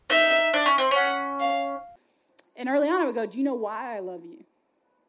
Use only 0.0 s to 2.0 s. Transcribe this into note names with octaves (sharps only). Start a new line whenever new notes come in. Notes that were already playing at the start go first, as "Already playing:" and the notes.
D#4 E5
D4
C#4
C4
C#4
F#5
F5